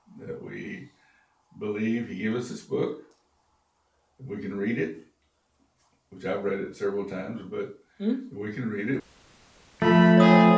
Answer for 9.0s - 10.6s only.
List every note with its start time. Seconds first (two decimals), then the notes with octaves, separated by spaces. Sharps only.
9.82 F3 A3 B5
10.17 C4 G#4 C#5 D#6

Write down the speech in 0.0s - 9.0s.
That we believe He gave us this book. We can read it, which I've read it several times, but Hmm. we can read it.